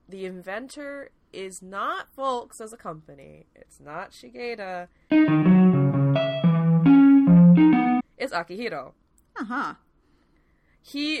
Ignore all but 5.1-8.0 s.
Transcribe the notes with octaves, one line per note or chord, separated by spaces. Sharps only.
D#4
D#3
F#3
C#3
C#3
E5
E3
C#4
F3
D#4
B3